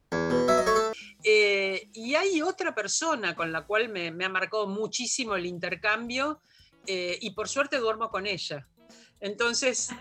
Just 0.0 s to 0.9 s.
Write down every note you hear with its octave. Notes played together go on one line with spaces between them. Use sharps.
E2
B2
F#3 E5
D#5
A3 C#5
A4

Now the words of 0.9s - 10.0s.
Eh, y hay otra persona con la cual me, me ha marcado muchísimo el intercambio eh, y por suerte duermo con ella. Entonces,